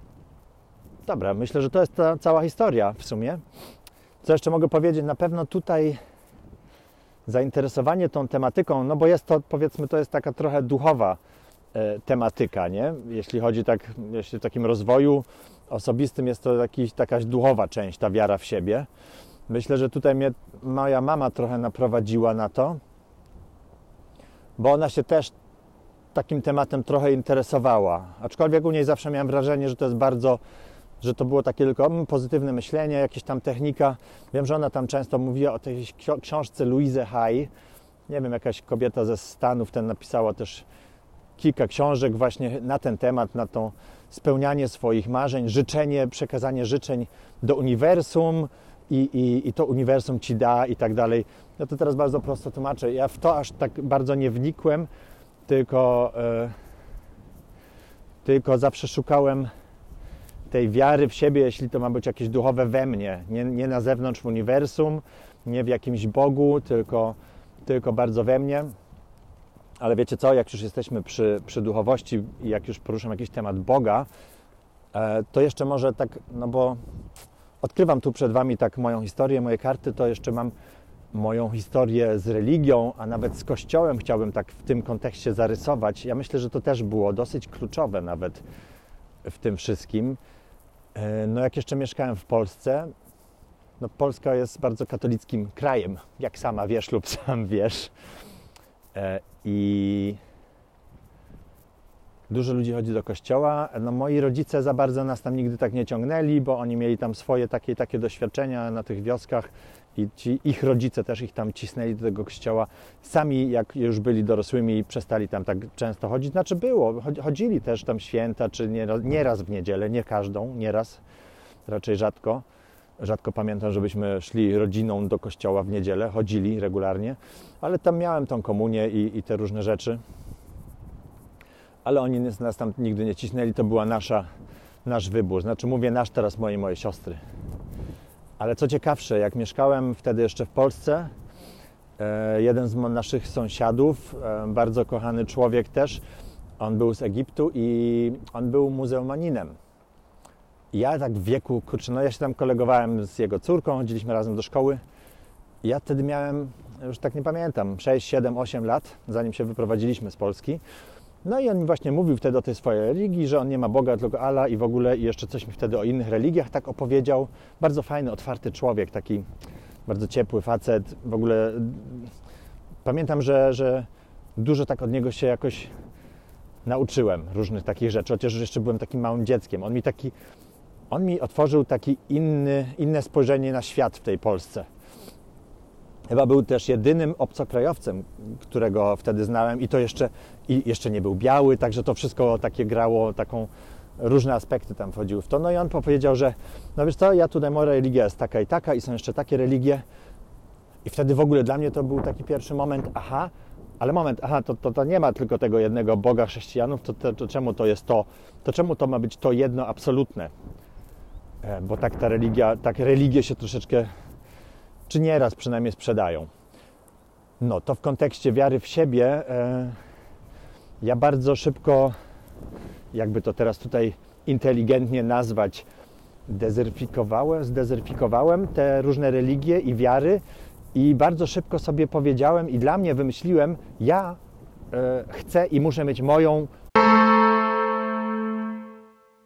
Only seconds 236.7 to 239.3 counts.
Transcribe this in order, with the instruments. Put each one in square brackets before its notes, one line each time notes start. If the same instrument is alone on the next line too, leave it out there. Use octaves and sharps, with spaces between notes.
[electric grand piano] A3 A4 C5 A#5 C#6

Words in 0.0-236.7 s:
Dobra, myślę, że to jest ta cała historia w sumie. Co jeszcze mogę powiedzieć? Na pewno tutaj zainteresowanie tą tematyką, no bo jest to, powiedzmy, to jest taka trochę duchowa e, tematyka, nie? Jeśli chodzi tak, jeśli w takim rozwoju osobistym jest to jakiś, jakaś duchowa część, ta wiara w siebie. Myślę, że tutaj mnie moja mama trochę naprowadziła na to, bo ona się też takim tematem trochę interesowała. Aczkolwiek u niej zawsze miałem wrażenie, że to jest bardzo, że to było takie tylko mm, pozytywne myślenie, jakieś tam technika. Wiem, że ona tam często mówiła o tej książce Louise Hay. Nie wiem, jakaś kobieta ze Stanów ten napisała też kilka książek właśnie na ten temat, na to spełnianie swoich marzeń, życzenie, przekazanie życzeń do uniwersum, i, i, i to uniwersum ci da i tak dalej. No to teraz bardzo prosto tłumaczę. Ja w to aż tak bardzo nie wnikłem, tylko, e, tylko zawsze szukałem tej wiary w siebie, jeśli to ma być jakieś duchowe we mnie, nie, nie na zewnątrz uniwersum, nie w jakimś Bogu, tylko, tylko bardzo we mnie. Ale wiecie co, jak już jesteśmy przy, przy duchowości i jak już poruszam jakiś temat Boga, e, to jeszcze może tak, no bo odkrywam tu przed Wami tak moją historię, moje karty, to jeszcze mam moją historię z religią, a nawet z Kościołem chciałbym tak w tym kontekście zarysować. Ja myślę, że to też było dosyć kluczowe nawet w tym wszystkim. E, no jak jeszcze mieszkałem w Polsce, no Polska jest bardzo katolickim krajem, jak sama wiesz lub sam wiesz. E, I Dużo ludzi chodzi do kościoła. No, moi rodzice za bardzo nas tam nigdy tak nie ciągnęli, bo oni mieli tam swoje takie takie doświadczenia na tych wioskach i ci, ich rodzice też ich tam cisnęli do tego kościoła. Sami, jak już byli dorosłymi, przestali tam tak często chodzić. Znaczy było, chodzili też tam święta, czy nieraz, nieraz w niedzielę, nie każdą, nieraz, raczej rzadko. Rzadko pamiętam, żebyśmy szli rodziną do kościoła w niedzielę, chodzili regularnie, ale tam miałem tą komunię i, i te różne rzeczy ale oni nas tam nigdy nie cisnęli, to była nasza, nasz wybór. Znaczy mówię nasz teraz mojej mojej siostry. Ale co ciekawsze, jak mieszkałem wtedy jeszcze w Polsce, e, jeden z naszych sąsiadów, e, bardzo kochany człowiek też, on był z Egiptu i on był muzeumaninem. Ja tak w wieku, kurczę, no ja się tam kolegowałem z jego córką, chodziliśmy razem do szkoły. Ja wtedy miałem, już tak nie pamiętam, 6, 7, 8 lat, zanim się wyprowadziliśmy z Polski. No i on mi właśnie mówił wtedy o tej swojej religii, że on nie ma Boga, tylko Allah i w ogóle i jeszcze coś mi wtedy o innych religiach tak opowiedział. Bardzo fajny, otwarty człowiek, taki bardzo ciepły facet. W ogóle pamiętam, że, że dużo tak od niego się jakoś nauczyłem różnych takich rzeczy, chociaż jeszcze byłem takim małym dzieckiem. On mi taki, on mi otworzył taki inny, inne spojrzenie na świat w tej Polsce. Chyba był też jedynym obcokrajowcem, którego wtedy znałem i to jeszcze, i jeszcze nie był biały, także to wszystko takie grało, taką różne aspekty tam wchodziły w to. No i on powiedział, że no wiesz co, ja tutaj moja religia jest taka i taka i są jeszcze takie religie i wtedy w ogóle dla mnie to był taki pierwszy moment, aha, ale moment, aha, to, to, to nie ma tylko tego jednego Boga chrześcijanów, to, to, to czemu to jest to, to czemu to ma być to jedno absolutne? E, bo tak ta religia, tak religie się troszeczkę, czy nieraz przynajmniej sprzedają. No, to w kontekście wiary w siebie e, ja bardzo szybko, jakby to teraz tutaj inteligentnie nazwać, dezerfikowałem, zdezerfikowałem te różne religie i wiary i bardzo szybko sobie powiedziałem i dla mnie wymyśliłem, ja e, chcę i muszę mieć moją